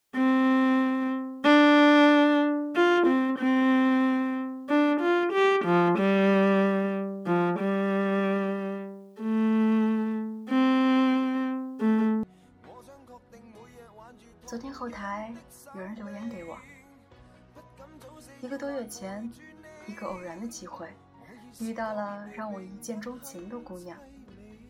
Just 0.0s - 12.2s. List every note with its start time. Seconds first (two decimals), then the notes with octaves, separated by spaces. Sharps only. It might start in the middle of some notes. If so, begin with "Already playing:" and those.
0.16 C4
1.45 D4
2.75 F4
3.07 C4
3.39 C4
4.69 D4
5.01 F4
5.33 G4
5.65 F3
5.98 G3
7.27 F3
7.60 G3
9.21 A3
10.50 C4
11.80 A3